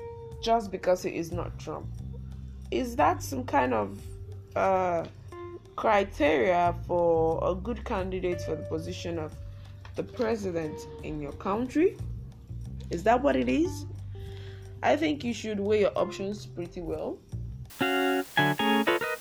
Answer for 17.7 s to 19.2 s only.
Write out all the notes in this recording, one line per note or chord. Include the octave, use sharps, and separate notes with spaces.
C#4 F#4 F5
D3 F#3 E5 G#5
A3 C#4 G#4 G#5 A#5
F4 A4 B4 C#5 D#5
A#4 B4 D#5